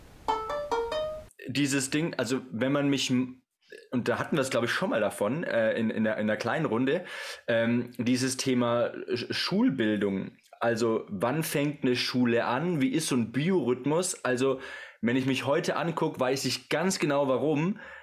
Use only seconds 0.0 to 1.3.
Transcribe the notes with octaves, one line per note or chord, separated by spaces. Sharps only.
A4
D5
A#4
D#5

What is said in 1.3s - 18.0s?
dieses Ding, also wenn man mich und da hatten wir es, glaube ich, schon mal davon äh, in, in, der, in der kleinen Runde, ähm, dieses Thema Schulbildung. Also wann fängt eine Schule an? Wie ist so ein Biorhythmus? Also wenn ich mich heute angucke, weiß ich ganz genau, warum